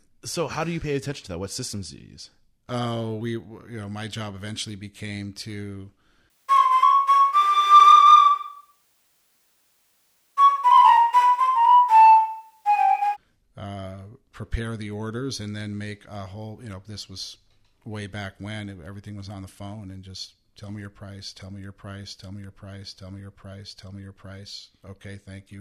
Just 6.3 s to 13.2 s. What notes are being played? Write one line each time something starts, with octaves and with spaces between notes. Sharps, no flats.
C#6
C6
C6
C#6
C#6
D6
C#6
B5
C6
B5
A5
A#5
B5
C6
A#5
B5
A5
G#5
G5
G#5
G#5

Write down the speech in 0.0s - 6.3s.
so how do you pay attention to that? What systems do you use? Oh, we, you know, my job eventually became to